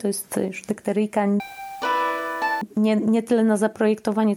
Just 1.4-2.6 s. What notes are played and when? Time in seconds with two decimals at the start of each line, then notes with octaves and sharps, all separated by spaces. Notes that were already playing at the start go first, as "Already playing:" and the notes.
Already playing: G5
1.82 E4 B4 D5
2.42 A5